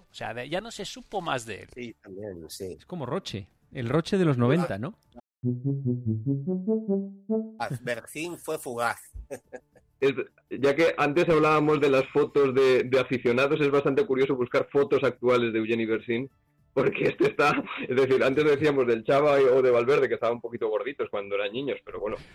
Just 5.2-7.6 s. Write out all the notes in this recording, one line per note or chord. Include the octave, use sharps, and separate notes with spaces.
B2
C#3
B2
A2
C#3
F#3
A3
G3
A3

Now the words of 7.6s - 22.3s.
Bercín fue fugaz. ya que antes hablábamos de las fotos de, aficionados, es bastante curioso buscar fotos actuales de Eugeni Bersin, porque este está, es decir, antes decíamos del Chava o de Valverde que estaban un poquito gorditos cuando eran niños, pero bueno,